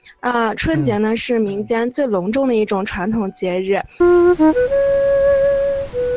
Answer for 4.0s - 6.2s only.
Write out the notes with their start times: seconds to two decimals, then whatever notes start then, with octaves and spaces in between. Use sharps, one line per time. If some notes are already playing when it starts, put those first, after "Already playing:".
Already playing: F4
4.38 D#4
4.54 B4
4.69 C#5
5.94 B4